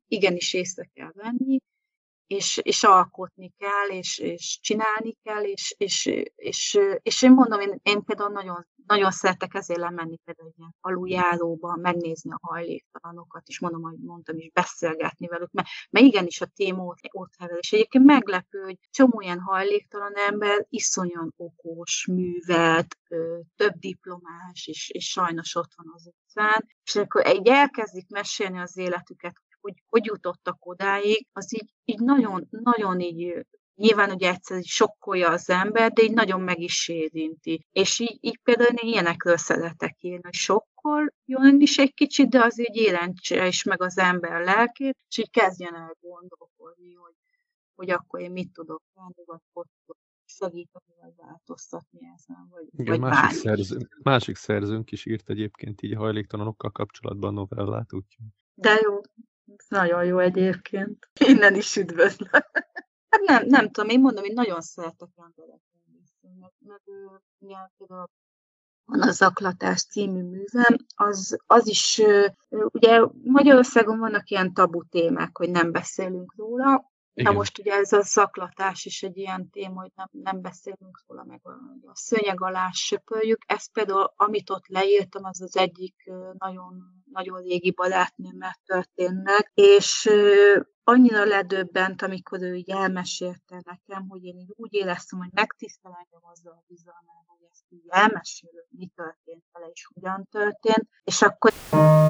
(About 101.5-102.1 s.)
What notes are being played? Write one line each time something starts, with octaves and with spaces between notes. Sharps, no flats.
D#3